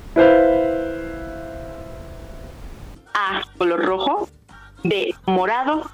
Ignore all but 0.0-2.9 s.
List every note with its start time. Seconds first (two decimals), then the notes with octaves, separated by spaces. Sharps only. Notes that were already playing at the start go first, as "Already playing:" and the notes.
0.16 E4 B4 C5 F5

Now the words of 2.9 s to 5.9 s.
A. Color rojo. B. Morado.